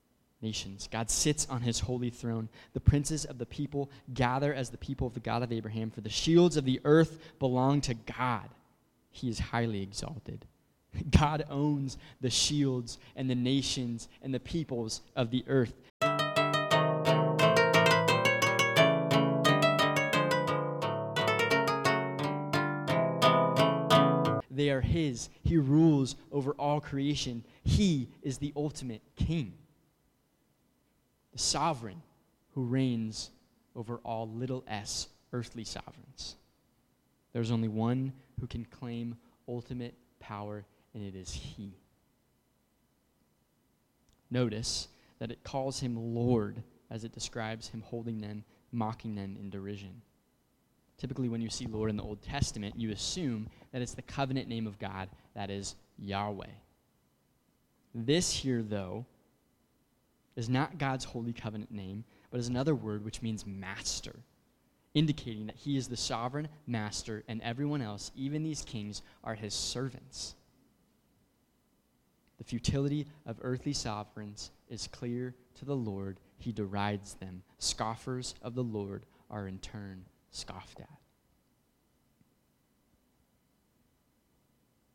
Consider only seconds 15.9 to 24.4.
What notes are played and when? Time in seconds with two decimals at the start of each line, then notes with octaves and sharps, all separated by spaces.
16.02 D3 G3 E5
16.19 D#5
16.36 D3 G3 E5
16.53 D#5
16.71 C3 D#3 F#3 A3 D#5
17.05 C3 D#3 F#3 A3
17.39 A2 E3 A3 C5
17.56 A#4
17.73 A2 E3 A3 A#4
17.86 B4 C5
18.08 A#2 G3 C5
18.25 C#5
18.42 A#2 G3 C#5
18.59 C#5
18.76 C#3 E3 A3 D5
19.11 C#3 E3 A3
19.44 D3 G3 D#5
19.62 E5
19.79 D3 G3 D#5
19.96 C#5
20.13 D3 F3 G#3 C5
20.31 B4
20.47 D3 F3 G#3
20.82 A2 F#3 A3
21.16 A2 F#3 A3 B4
21.28 A4
21.39 A#4
21.50 C#3 F#3 A3 A#4
21.68 G#4
21.84 C#3 F#3 A3 F#4
22.19 D3 G3
22.53 D3 G3 F4
22.88 C3 E3 G#3
23.22 C3 E3 G#3 B3
23.56 C#3 E3 A3
23.90 C#3 E3 A3 B3
24.25 A2